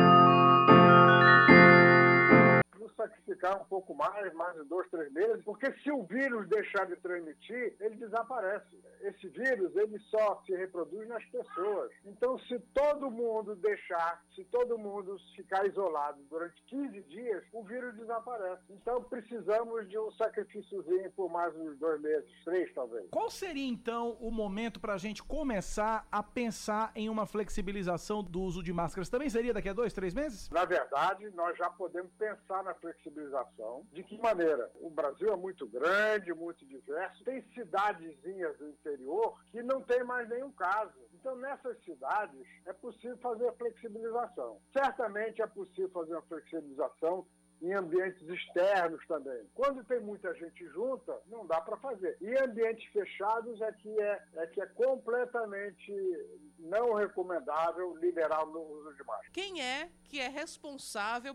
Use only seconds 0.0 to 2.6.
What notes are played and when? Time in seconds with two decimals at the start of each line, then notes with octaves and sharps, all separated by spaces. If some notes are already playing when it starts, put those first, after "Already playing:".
Already playing: C3 F3 A3 C4 F4 D#6
0.27 C#6
0.68 C3 F3 A3 C4 F4 D#6
0.88 F6
1.08 F#6
1.21 A6
1.28 A#6
1.48 C3 F3 A3 C4 F4 C7
2.29 C3 F3 A3 C4 F4